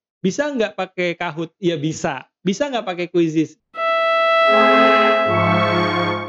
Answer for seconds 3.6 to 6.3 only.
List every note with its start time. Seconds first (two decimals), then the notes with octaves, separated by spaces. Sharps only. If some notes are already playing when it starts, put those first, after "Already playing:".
3.77 E5
4.46 A3 C4 G#4
5.25 G#2 F3 C#6